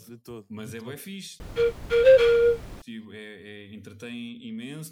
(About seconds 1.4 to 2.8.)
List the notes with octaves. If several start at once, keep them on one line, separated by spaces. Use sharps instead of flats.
A#4
A#4
C5
A#4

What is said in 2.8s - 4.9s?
Tipo, é, é, entretém imenso.